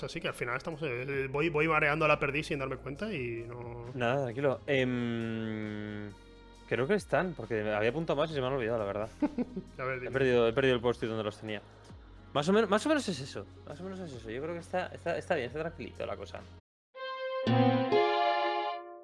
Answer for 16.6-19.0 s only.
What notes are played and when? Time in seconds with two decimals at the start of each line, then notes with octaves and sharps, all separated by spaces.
16.96 C5
17.47 A#2 B3 C4
17.92 F4 G#4 D5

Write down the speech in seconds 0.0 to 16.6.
Así que al final estamos. Eh, voy, voy mareando a la perdiz sin darme cuenta y no. Nada, tranquilo. Eh. Creo que están, porque había apuntado más y se me han olvidado, la verdad. he, perdido, he perdido el post donde los tenía. Más o, menos, más o menos es eso. Más o menos es eso. Yo creo que está, está, está bien, está tranquilito la cosa.